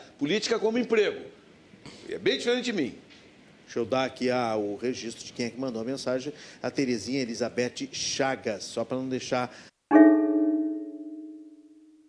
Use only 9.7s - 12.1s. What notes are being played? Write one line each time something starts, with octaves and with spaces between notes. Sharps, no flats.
D4 D#4 G#4 A4 C#5 E5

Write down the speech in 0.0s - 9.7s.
política como emprego. É bem diferente de mim. Deixa eu dar aqui a, o registro de quem é que mandou a mensagem. A Terezinha Elizabeth Chagas, só para não deixar